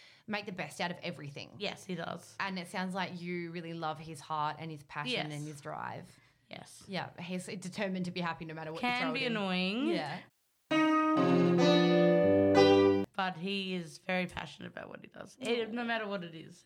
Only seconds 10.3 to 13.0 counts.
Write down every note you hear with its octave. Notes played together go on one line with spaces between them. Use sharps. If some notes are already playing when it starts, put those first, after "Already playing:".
D#4
C3 F3
B3 D4
G2
G4 B4